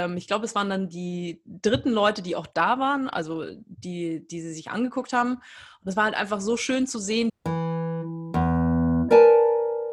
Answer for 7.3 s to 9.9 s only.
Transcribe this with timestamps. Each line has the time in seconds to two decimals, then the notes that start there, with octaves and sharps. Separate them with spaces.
7.46 E3
8.34 E2
9.11 A#4 B4 D5 G#5 A5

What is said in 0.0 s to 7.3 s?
ähm, ich glaube, es waren dann die dritten Leute, die auch da waren, also die, die sie sich angeguckt haben. Und es war halt einfach so schön zu sehen.